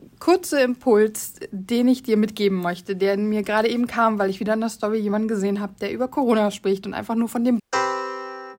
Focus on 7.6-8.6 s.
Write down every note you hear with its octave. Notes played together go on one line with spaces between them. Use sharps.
C4 G4 B4 C5